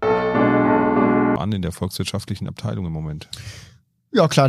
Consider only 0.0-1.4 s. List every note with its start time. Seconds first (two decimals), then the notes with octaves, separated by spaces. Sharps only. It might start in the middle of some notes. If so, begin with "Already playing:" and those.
0.02 B1 A4
0.34 B2 G#3 D4
0.65 B1
0.95 B2 G#3 D4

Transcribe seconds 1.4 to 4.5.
an in der volkswirtschaftlichen Abteilung im Moment? Ja, klar,